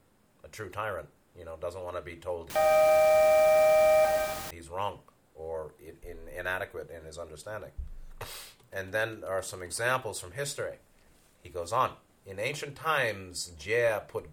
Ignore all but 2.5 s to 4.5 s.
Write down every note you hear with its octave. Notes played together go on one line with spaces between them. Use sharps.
D#5 G5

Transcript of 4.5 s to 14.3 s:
he's wrong or in, in, inadequate in his understanding. And then are some examples from history. He goes on. In ancient times, Jie put